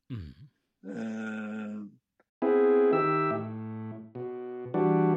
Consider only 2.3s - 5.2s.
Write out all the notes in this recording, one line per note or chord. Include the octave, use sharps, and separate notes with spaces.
B3 C4 E4 G#4
D#3 G4 E5 E6
A2
B2
E3 G3 D4 F#4